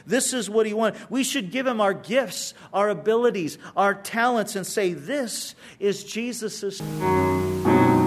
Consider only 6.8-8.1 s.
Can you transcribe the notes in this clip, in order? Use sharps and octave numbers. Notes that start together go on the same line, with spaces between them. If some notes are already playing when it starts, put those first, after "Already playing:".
Already playing: D#3 G#3
F#2 F#3
F#2 B2 F#3 G#3 C4 D#4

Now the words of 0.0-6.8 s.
This is what he wanted. We should give him our gifts, our abilities, our talents, and say, This is Jesus'